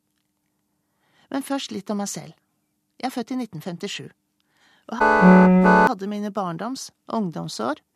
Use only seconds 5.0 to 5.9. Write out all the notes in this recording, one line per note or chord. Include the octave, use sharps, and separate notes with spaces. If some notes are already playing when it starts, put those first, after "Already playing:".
Already playing: A3 D4 G#4 B4
F#3
A3 D4 G#4 B4